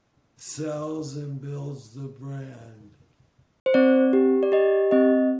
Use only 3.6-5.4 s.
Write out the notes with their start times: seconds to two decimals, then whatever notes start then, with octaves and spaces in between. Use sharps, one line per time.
3.66 C5
3.74 C4 D5
4.13 G4
4.43 D5
4.52 G4 D#5
4.91 C4 D#5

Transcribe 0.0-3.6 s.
sells and builds the brand.